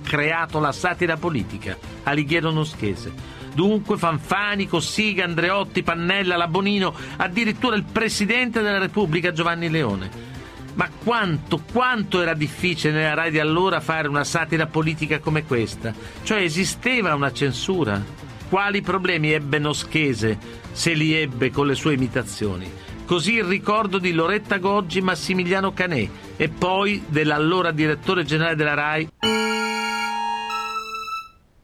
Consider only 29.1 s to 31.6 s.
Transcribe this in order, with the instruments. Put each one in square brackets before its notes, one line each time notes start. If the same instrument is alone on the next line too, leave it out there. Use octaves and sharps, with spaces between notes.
[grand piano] A3 F#7 [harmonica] G#5 A#5 [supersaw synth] F6 C#7 D7
[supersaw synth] E6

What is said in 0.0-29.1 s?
creato la satira politica, Alighiero Noschese. Dunque Fanfani, Cossiga, Andreotti, Pannella, Labonino, addirittura il Presidente della Repubblica Giovanni Leone. Ma quanto, quanto era difficile nella RAI di allora fare una satira politica come questa? Cioè esisteva una censura? Quali problemi ebbe Noschese se li ebbe con le sue imitazioni? Così il ricordo di Loretta Goggi, Massimiliano Canè e poi dell'allora direttore generale della RAI,